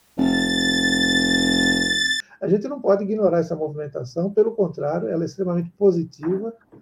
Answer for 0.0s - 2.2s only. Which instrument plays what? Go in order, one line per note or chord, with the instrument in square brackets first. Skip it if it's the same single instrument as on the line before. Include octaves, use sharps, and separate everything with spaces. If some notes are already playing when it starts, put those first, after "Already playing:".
[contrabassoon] F1 [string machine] A6